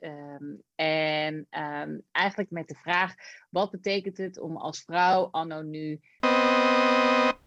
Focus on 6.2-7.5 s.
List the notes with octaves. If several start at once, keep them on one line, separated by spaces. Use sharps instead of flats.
B3 C4 D#5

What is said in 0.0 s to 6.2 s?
Um, en um, eigenlijk met de vraag: wat betekent het om als vrouw anno nu